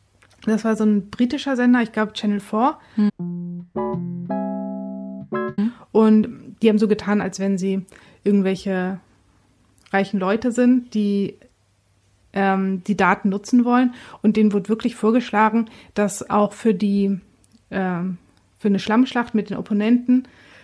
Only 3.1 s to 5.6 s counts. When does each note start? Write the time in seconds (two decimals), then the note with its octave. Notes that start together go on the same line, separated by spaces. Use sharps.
3.19 F3
3.75 C#2 A3 F#4 D5 G#5 B5
3.93 C3 F3
4.29 G3 C4 E5 G#5
5.32 A3 F#4 D5 C6 E6 G#6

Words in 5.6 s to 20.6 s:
Und die haben so getan, als wenn sie irgendwelche reichen Leute sind, die ähm, die Daten nutzen wollen. Und denen wurde wirklich vorgeschlagen, dass auch für die ähm, für eine Schlammschlacht mit den Opponenten